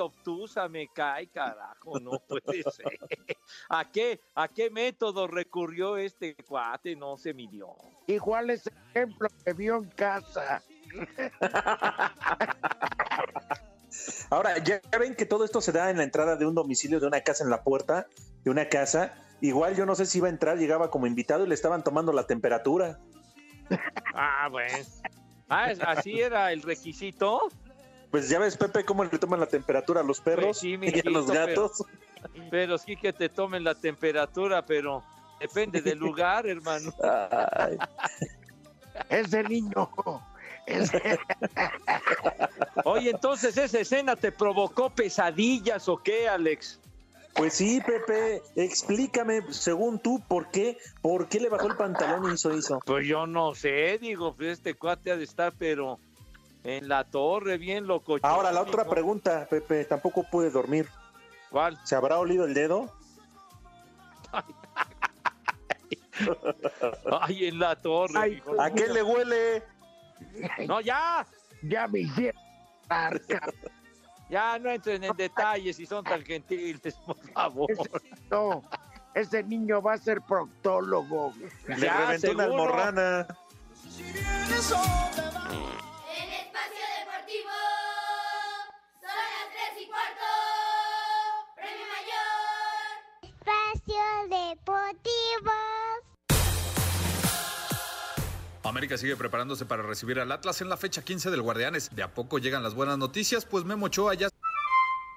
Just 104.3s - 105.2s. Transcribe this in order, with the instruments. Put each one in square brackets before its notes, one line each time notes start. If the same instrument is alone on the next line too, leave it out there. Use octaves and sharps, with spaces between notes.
[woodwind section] E6
D6
C6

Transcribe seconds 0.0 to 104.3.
obtusa, me cae, carajo, no puede ser. ¿A qué, ¿A qué método recurrió este cuate? No se midió. Igual ese ejemplo que vio en casa. Ahora, ya ven que todo esto se da en la entrada de un domicilio, de una casa en la puerta, de una casa. Igual yo no sé si iba a entrar, llegaba como invitado y le estaban tomando la temperatura. Ah, bueno. Ah, ¿es- ¿así era el requisito? Pues ya ves, Pepe, cómo le toman la temperatura a los perros Pues sí, y a los gatos. Pero sí que te tomen la temperatura, pero depende del lugar, hermano. Ay, Ese niño. Oye, entonces esa escena te provocó pesadillas o qué, Alex? pues sí, Pepe, explícame, según tú, ¿por qué? ¿Por qué le bajó el pantalón y hizo eso? Pues yo no sé, digo, pues este cuate ha de estar, pero en la torre, bien loco. Ahora, la otra pregunta, Pepe, tampoco pude dormir. ¿Cuál? ¿Se habrá olido el dedo? Ay, en la torre. Ay. ¿A qué le huele? No, ya. Ya me hicieron Ya no entren en detalles si son tan gentiles, por favor. No, ese niño va a ser proctólogo. Le ya, una almorrana. En Espacio Deportivo son las tres y cuarto. Premio Mayor. Espacio Deportivo. América sigue preparándose para recibir al Atlas en la fecha 15 del Guardianes. De a poco llegan las buenas noticias, pues Memo Ochoa ya